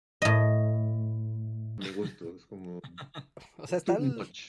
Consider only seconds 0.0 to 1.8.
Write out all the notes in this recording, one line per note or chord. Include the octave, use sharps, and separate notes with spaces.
A2 D#5